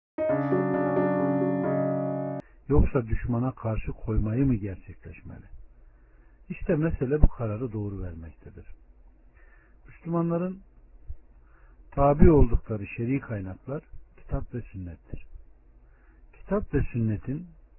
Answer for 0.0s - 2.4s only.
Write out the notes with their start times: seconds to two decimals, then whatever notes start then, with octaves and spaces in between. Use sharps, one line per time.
0.18 D#4
0.29 C#3 D4
0.51 F#3 D4
0.74 C#3 D4
0.85 C#4
0.96 F#3 D4
1.19 C#3
1.41 F#3
1.63 C#3 D#4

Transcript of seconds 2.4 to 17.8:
yoksa düşmana karşı koymayı mı gerçekleşmeli? İşte mesele bu kararı doğru vermektedir. Müslümanların tabi oldukları şer'i kaynaklar kitap ve sünnettir. Kitap ve sünnetin